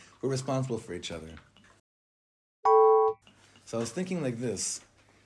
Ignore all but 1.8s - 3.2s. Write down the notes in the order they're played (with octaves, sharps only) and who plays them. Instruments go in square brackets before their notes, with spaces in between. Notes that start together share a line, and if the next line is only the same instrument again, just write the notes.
[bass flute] A4 [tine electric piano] G5 B5 C#6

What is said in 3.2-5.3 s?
So I was thinking like this: